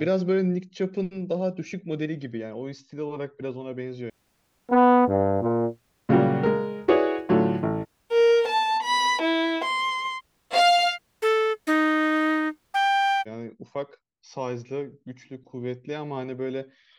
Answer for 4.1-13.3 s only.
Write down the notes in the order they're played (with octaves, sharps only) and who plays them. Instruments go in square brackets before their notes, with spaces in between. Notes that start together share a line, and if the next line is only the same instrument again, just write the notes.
[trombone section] B3
G2
A#2
[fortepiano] A#2 C#3 F#3 G3 A#3 F#4
G#3 A#4
E4 F#4 G#4 B4 C#5 D5
A2 D3 F#3 A3 F4
A1
[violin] A#4
A5
B5
E4
C6
[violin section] F5
[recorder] A4
D#4
G5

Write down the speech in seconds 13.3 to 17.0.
Yani ufak, size'lı, güçlü, kuvvetli ama hani böyle